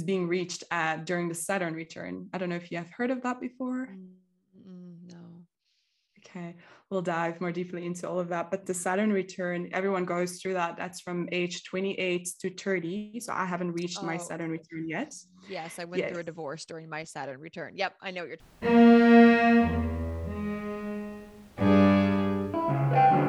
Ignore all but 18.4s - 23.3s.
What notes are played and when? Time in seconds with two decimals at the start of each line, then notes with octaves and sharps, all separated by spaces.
18.64 A#3
19.67 E2
20.27 G#3
21.58 G2 G3 G#4
22.54 E4
22.68 C#2 C#3
22.91 B4 E5 G5
23.10 E2 D3 F#3 C#4